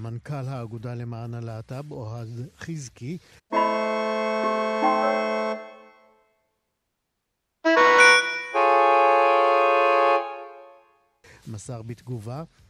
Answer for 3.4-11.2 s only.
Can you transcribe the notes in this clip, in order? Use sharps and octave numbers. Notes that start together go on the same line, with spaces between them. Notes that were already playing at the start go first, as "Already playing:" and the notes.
A3 E4 C5 D#5 B5 C#6
G4
D#4 G5 C6
C#5 E6
E4
B4 A#5 C#6
F#6 D7
F4 G#4 A4 C#5 G5 G#5